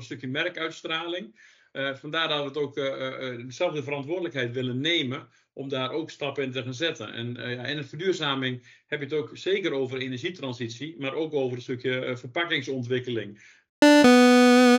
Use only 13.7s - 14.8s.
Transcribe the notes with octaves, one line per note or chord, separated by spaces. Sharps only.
D4
B3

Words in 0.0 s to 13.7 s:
stukje merkuitstraling. Vandaar dat we het ook dezelfde verantwoordelijkheid willen nemen om daar ook stappen in te gaan zetten. En in de verduurzaming heb je het ook zeker over energietransitie, maar ook over een stukje verpakkingsontwikkeling.